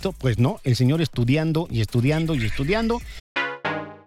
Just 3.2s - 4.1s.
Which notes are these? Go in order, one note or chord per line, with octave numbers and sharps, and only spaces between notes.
C#3 F4 B4
G2 D#3 G#3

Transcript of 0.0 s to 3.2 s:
Todo. Pues no, el señor estudiando y estudiando y estudiando.